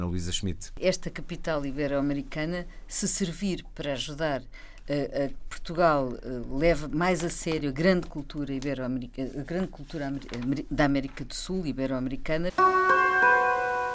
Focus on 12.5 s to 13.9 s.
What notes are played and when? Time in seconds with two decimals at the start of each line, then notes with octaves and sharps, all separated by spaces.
12.58 F#4
12.89 C5
13.22 B4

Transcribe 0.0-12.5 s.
Luísa Schmidt? Esta capital ibero-americana, se servir para ajudar a, a Portugal uh, leva mais a sério a grande cultura ibero-americana, grande cultura da América do Sul, ibero-americana,